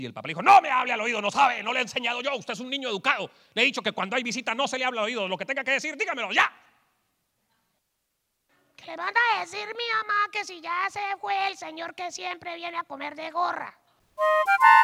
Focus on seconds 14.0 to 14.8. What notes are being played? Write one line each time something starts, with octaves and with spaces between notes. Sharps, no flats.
D#5 C6
G5 F6
A5 A#5 C6 F#6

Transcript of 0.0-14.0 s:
Y el papá le dijo, no me hable al oído, no sabe, no le he enseñado yo, usted es un niño educado. Le he dicho que cuando hay visita no se le habla al oído, lo que tenga que decir, dígamelo ya. Le van a decir mi mamá que si ya se fue el señor que siempre viene a comer de gorra.